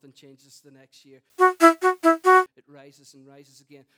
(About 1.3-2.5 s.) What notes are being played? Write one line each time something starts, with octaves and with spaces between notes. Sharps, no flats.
F#4
E4
F#4
E4
F#4